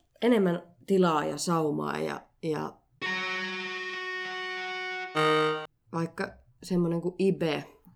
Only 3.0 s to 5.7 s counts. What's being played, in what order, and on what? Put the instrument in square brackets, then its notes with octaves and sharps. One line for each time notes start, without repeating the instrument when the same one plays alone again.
[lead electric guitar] F#4 A#5
[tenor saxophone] D#3